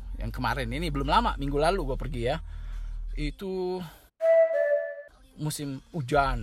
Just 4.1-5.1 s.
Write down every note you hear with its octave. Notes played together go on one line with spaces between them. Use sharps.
E5
D5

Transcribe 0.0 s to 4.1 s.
yang kemarin ini belum lama minggu lalu gue pergi ya. Itu